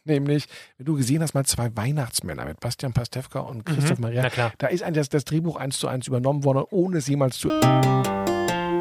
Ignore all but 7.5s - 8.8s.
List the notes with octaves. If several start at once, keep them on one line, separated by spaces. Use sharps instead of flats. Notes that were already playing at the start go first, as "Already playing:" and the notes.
Already playing: D#4
C3
G3
G2
F4
F3